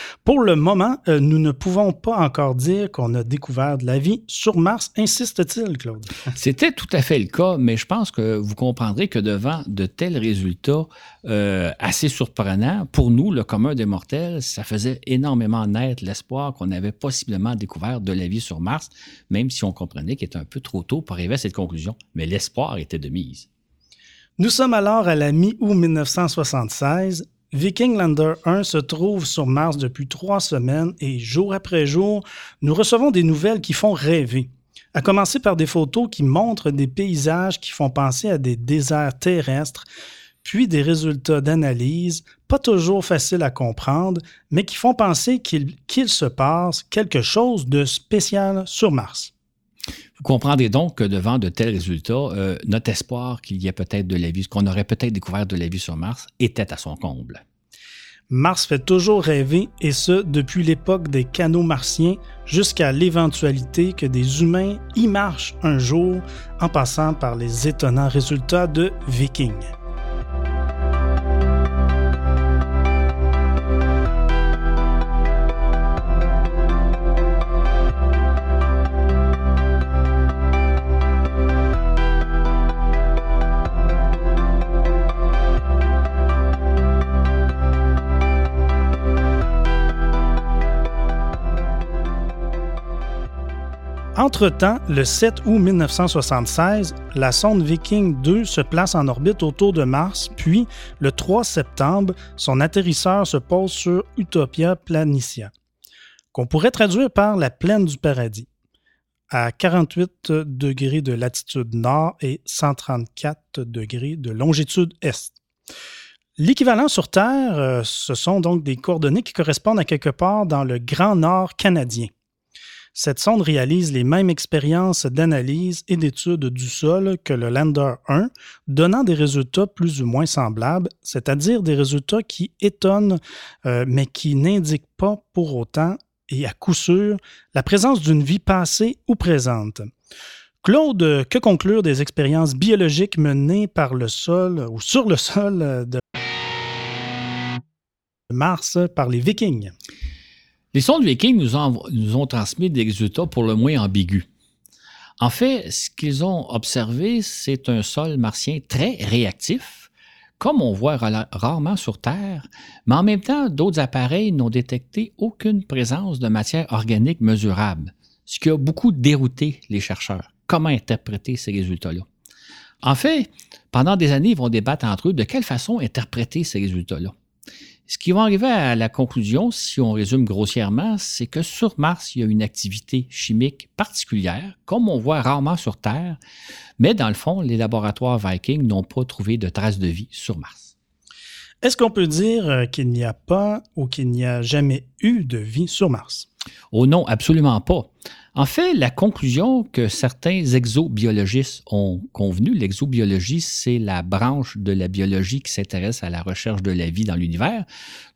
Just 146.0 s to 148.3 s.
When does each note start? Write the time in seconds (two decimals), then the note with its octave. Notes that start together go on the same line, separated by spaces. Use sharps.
146.15 B2 A#4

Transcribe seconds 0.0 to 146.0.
Pour le moment, euh, nous ne pouvons pas encore dire qu'on a découvert de la vie sur Mars, insiste-t-il, Claude? C'était tout à fait le cas, mais je pense que vous comprendrez que devant de tels résultats euh, assez surprenants, pour nous, le commun des mortels, ça faisait énormément naître l'espoir qu'on avait possiblement découvert de la vie sur Mars, même si on comprenait qu'il était un peu trop tôt pour arriver à cette conclusion. Mais l'espoir était de mise. Nous sommes alors à la mi-août 1976. Viking Lander 1 se trouve sur Mars depuis trois semaines et jour après jour, nous recevons des nouvelles qui font rêver. À commencer par des photos qui montrent des paysages qui font penser à des déserts terrestres, puis des résultats d'analyse, pas toujours faciles à comprendre, mais qui font penser qu'il se passe quelque chose de spécial sur Mars. Vous comprendrez donc que devant de tels résultats, euh, notre espoir qu'il y ait peut-être de la vie, qu'on aurait peut-être découvert de la vie sur Mars, était à son comble. Mars fait toujours rêver, et ce, depuis l'époque des canaux martiens jusqu'à l'éventualité que des humains y marchent un jour en passant par les étonnants résultats de Vikings. Entre-temps, le 7 août 1976, la sonde Viking 2 se place en orbite autour de Mars, puis le 3 septembre, son atterrisseur se pose sur Utopia Planitia, qu'on pourrait traduire par la plaine du paradis, à 48 degrés de latitude nord et 134 degrés de longitude est. L'équivalent sur Terre, euh, ce sont donc des coordonnées qui correspondent à quelque part dans le Grand Nord canadien. Cette sonde réalise les mêmes expériences d'analyse et d'étude du sol que le Lander 1, donnant des résultats plus ou moins semblables, c'est-à-dire des résultats qui étonnent, euh, mais qui n'indiquent pas pour autant et à coup sûr la présence d'une vie passée ou présente. Claude, que conclure des expériences biologiques menées par le sol ou sur le sol de